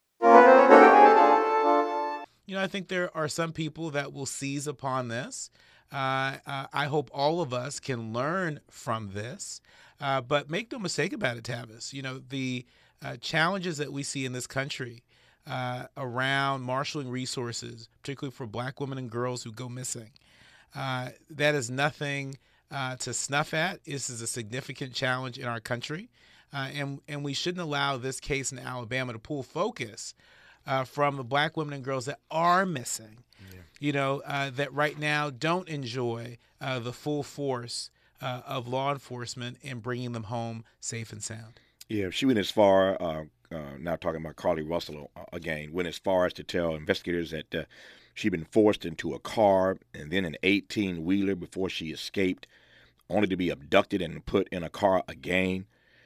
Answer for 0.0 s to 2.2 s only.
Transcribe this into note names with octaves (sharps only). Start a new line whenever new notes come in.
A#3 C#4 F4 A#4
B3 B4
C4 C5
C#4 C#5
A#3 C#4 D#4 F#4 A4 C#5
G4 G5
G#4 G#5
A4 A5
D4 F4 G#4 A4 A5
D4 F4 A4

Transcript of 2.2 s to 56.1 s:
you know, I think there are some people that will seize upon this. Uh, uh, I hope all of us can learn from this. Uh, but make no mistake about it, Tavis. You know, the uh, challenges that we see in this country uh, around marshaling resources, particularly for black women and girls who go missing, that is nothing to snuff at. This is a significant challenge in our country. Uh, and and we shouldn't allow this case in Alabama to pull focus uh, from the black women and girls that are missing, yeah. you know, uh, that right now don't enjoy uh, the full force uh, of law enforcement in bringing them home safe and sound. Yeah, she went as far, uh, now talking about Carlee Russell again, went as far as to tell investigators that she'd been forced into a car and then an 18 wheeler before she escaped, only to be abducted and put in a car again.